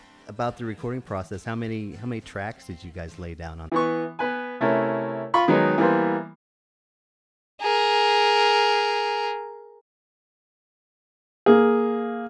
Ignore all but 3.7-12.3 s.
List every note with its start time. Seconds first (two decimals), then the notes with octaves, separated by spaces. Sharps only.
3.72 E3 B3 C#6
4.19 B3 B4 G#5
4.60 C3 A3 C#4 E4 A#4
5.34 F4 B5 C#6
5.48 D#3 F#3 G#3 B3 D#4
5.78 E3 G3 A#3 B3 C5
7.61 G#4 A#4
11.46 A#3 G#4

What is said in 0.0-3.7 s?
about the recording process, how many how many tracks did you guys lay down on